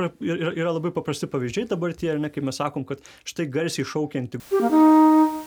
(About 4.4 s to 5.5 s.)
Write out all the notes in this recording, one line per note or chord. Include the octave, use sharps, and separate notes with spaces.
G4
A#3
D#4